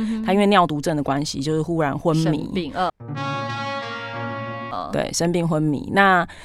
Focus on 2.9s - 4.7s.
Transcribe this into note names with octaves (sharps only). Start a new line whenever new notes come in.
A#2
D3
A2 C#3 C#4
A#2
A2 C#4
A#3
A#2 C#4
A2
A#2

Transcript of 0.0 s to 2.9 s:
她因为尿毒症的关系就是忽然昏迷病，